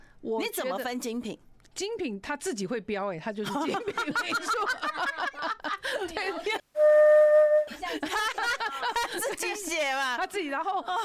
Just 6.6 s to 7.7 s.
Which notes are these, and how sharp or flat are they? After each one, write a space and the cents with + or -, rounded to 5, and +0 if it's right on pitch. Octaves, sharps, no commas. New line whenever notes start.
D#5 -45